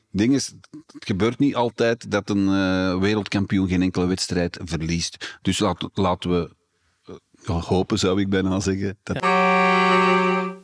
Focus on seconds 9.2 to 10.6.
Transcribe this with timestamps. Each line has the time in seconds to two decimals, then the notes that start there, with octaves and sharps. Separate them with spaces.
9.23 F#3 G4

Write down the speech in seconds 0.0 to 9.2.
dingen. Het gebeurt niet altijd dat een eh, wereldkampioen geen enkele wedstrijd verliest. Dus laten we ja, hopen, zou ik bijna zeggen, dat Ja.